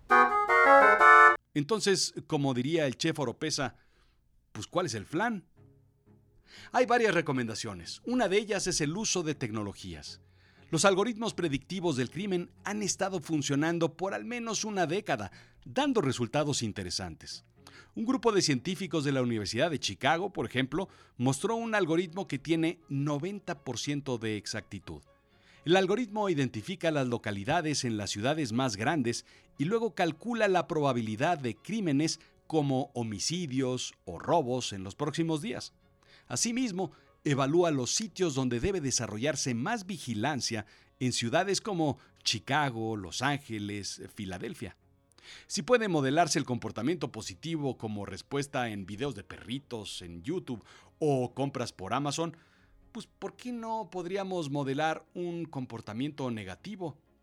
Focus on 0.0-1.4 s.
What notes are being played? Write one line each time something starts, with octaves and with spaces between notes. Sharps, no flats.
B3 F#4 G#4 G5
G#4
F#4 A#4 D#5 F5
C#4 C#5 E5
G#3 A4 C5 F#5
F4 A4 D5 F#5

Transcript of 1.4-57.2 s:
Entonces, como diría el chef Oropesa, pues ¿cuál es el flan? Hay varias recomendaciones. Una de ellas es el uso de tecnologías. Los algoritmos predictivos del crimen han estado funcionando por al menos una década, dando resultados interesantes. Un grupo de científicos de la Universidad de Chicago, por ejemplo, mostró un algoritmo que tiene 90% de exactitud. El algoritmo identifica las localidades en las ciudades más grandes y luego calcula la probabilidad de crímenes como homicidios o robos en los próximos días. Asimismo, evalúa los sitios donde debe desarrollarse más vigilancia en ciudades como Chicago, Los Ángeles, Filadelfia. Si puede modelarse el comportamiento positivo como respuesta en videos de perritos en YouTube o compras por Amazon, pues ¿por qué no podríamos modelar un comportamiento negativo?